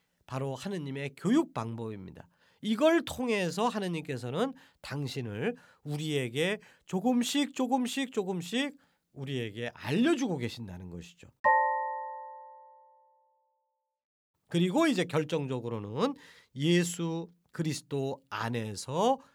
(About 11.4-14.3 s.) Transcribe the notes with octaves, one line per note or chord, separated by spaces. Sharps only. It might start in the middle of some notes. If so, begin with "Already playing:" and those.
C5 D5 A5 C6 A#6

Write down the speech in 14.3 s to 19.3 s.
그리고 이제 결정적으로는 예수 그리스도 안에서